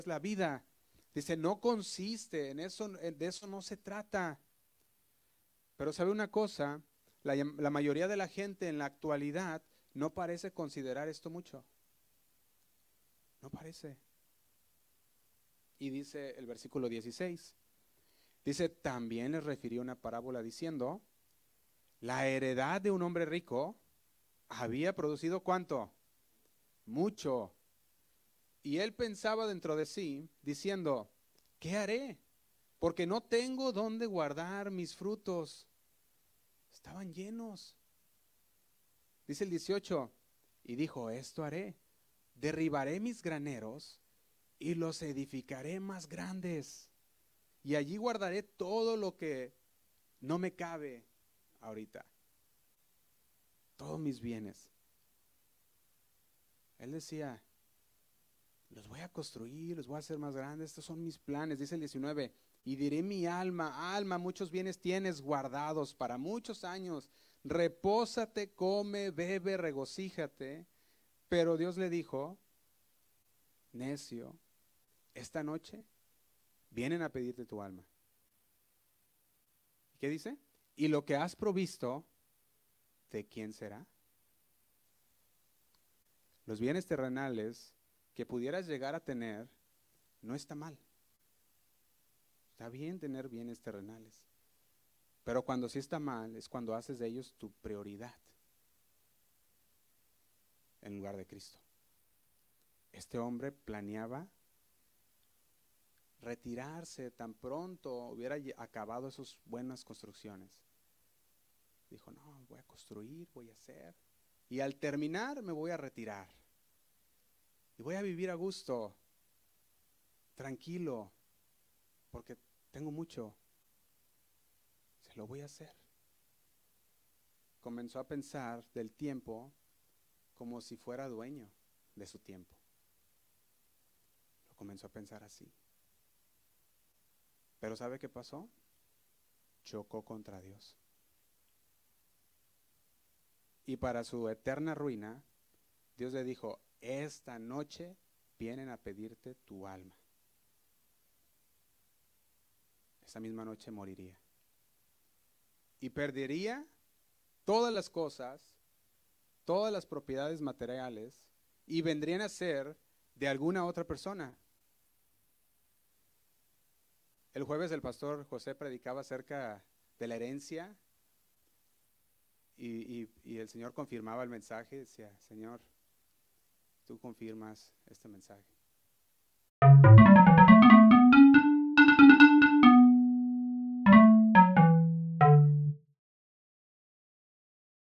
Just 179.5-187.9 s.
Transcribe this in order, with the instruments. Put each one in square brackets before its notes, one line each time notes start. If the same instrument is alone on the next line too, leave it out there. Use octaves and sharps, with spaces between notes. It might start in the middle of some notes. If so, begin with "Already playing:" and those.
[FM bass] C#3
A2
A3
G3
F#3
E3
F#3
A3
B3
A3
B3
C#4
D4
D4
D4
C#4
D4
D4
D4
B3
G3
A3
F#3
E3
D3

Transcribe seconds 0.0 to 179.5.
es la vida. Dice, no consiste en eso, de eso no se trata. Pero sabe una cosa, la, la mayoría de la gente en la actualidad no parece considerar esto mucho. No parece. Y dice el versículo 16, dice, también les refirió una parábola diciendo, la heredad de un hombre rico había producido cuánto? mucho. Y él pensaba dentro de sí, diciendo, ¿qué haré? Porque no tengo dónde guardar mis frutos. Estaban llenos. Dice el 18, y dijo, esto haré, derribaré mis graneros y los edificaré más grandes. Y allí guardaré todo lo que no me cabe ahorita. Todos mis bienes. Él decía, los voy a construir, los voy a hacer más grandes, estos son mis planes, dice el 19, y diré mi alma, alma, muchos bienes tienes guardados para muchos años, repósate, come, bebe, regocíjate. Pero Dios le dijo, necio, esta noche vienen a pedirte tu alma. ¿Qué dice? Y lo que has provisto, ¿de quién será? los bienes terrenales que pudieras llegar a tener, no está mal. Está bien tener bienes terrenales. Pero cuando sí está mal es cuando haces de ellos tu prioridad en lugar de Cristo. Este hombre planeaba retirarse tan pronto hubiera acabado esas buenas construcciones. Dijo, no, voy a construir, voy a hacer. Y al terminar me voy a retirar. Y voy a vivir a gusto, tranquilo, porque tengo mucho. Se lo voy a hacer. Comenzó a pensar del tiempo como si fuera dueño de su tiempo. Lo comenzó a pensar así. Pero ¿sabe qué pasó? Chocó contra Dios. Y para su eterna ruina, Dios le dijo, esta noche vienen a pedirte tu alma. Esa misma noche moriría. Y perdería todas las cosas, todas las propiedades materiales, y vendrían a ser de alguna otra persona. El jueves el pastor José predicaba acerca de la herencia y, el Señor confirmaba el mensaje, decía, Señor, tú confirmas este mensaje.